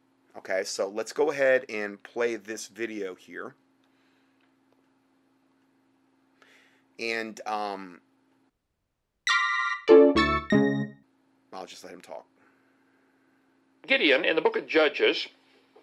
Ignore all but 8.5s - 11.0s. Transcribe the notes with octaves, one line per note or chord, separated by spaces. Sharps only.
C6 D6 F6 A#6 B6
C#4 F4 A4 D5
D2 E4 C#6 E6 A6 C#7
C#3 G#3 A#6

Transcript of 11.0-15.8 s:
I'll just let him talk. Gideon in the book of Judges,